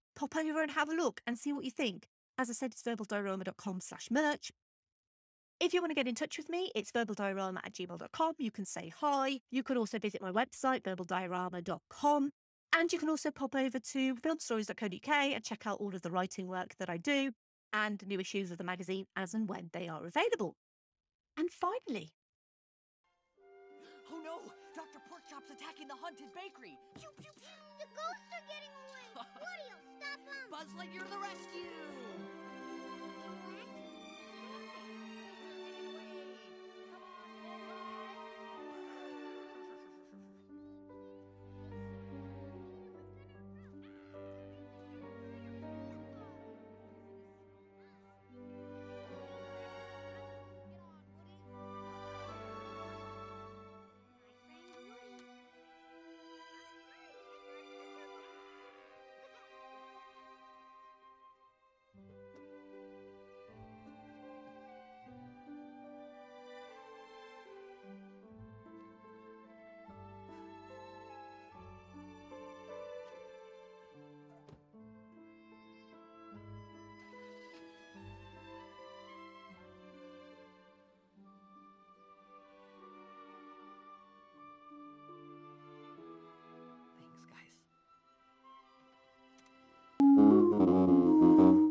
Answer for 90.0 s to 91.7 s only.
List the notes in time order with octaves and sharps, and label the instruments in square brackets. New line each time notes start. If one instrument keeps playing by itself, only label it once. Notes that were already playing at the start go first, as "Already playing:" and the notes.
Already playing: [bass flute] C#4
[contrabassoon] G#2
[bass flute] F#4
F4
[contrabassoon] G#2 [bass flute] D#4
[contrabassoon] F#2
F2
[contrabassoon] F#2 [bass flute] C#4
[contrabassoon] F2 [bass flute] C#4
[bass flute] D#4
[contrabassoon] F2
F#2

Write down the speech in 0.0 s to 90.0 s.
pop over and have a look and see what you think. As I said, it's verbaldiorama.com slash merch. If you want to get in touch with me, it's verbaldiorama at gmail.com. You can say hi. You can also visit my website, verbaldiorama.com. And you can also pop over to filmstories.co.uk and check out all of the writing work that I do and new issues of the magazine as and when they are available. And finally, Oh no! Dr. Porkchop's attacking the haunted bakery! Pew, pew, pew. The ghosts are getting away! Woody, stop them! Buzz Lightyear to the rescue! Guys.